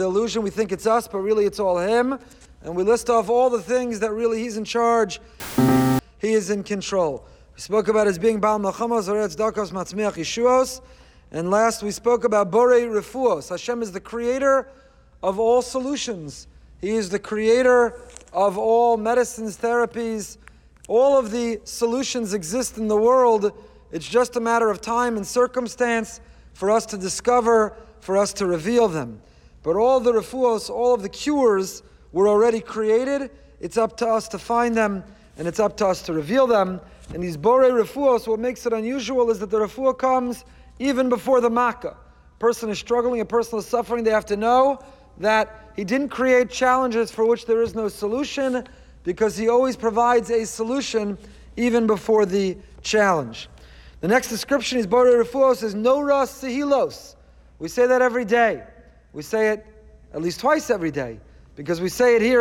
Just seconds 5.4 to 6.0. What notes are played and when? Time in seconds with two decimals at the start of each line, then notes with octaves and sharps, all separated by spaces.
5.58 C3
5.68 C3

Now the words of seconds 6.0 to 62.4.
He is in control. We spoke about His being Baal Melchamos, Oretz Dakos, Matzmiach, Yeshuos, and last we spoke about Borei Refuos. Hashem is the creator of all solutions. He is the creator of all medicines, therapies. All of the solutions exist in the world. It's just a matter of time and circumstance for us to discover, for us to reveal them. But all the refuos, all of the cures, were already created. It's up to us to find them, and it's up to us to reveal them. And these bore refuos, what makes it unusual is that the refuah comes even before the makkah. Person is struggling, a person is suffering, they have to know that he didn't create challenges for which there is no solution, because he always provides a solution even before the challenge. The next description is Bore Refuos is Nora Sihilos. We say that every day. We say it at least twice every day. Because we say it here